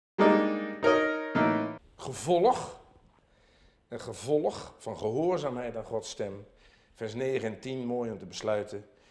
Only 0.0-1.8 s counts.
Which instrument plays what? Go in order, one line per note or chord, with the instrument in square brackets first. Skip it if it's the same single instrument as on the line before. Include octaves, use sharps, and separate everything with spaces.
[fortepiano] G3 G#3 A#3 D4 D#4
D#4 A#4 C#5 D#5
A2 E3 A#3 D#4